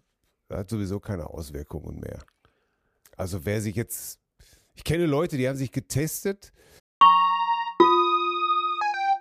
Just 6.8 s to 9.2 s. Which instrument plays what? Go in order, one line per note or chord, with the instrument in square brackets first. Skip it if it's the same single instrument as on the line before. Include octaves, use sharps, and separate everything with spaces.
[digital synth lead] A#5 [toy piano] C#6
[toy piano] F4 [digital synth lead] D#6
[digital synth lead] G#5
G5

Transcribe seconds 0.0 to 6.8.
hat sowieso keine Auswirkungen mehr. Also wer sich jetzt, ich kenne Leute, die haben sich getestet,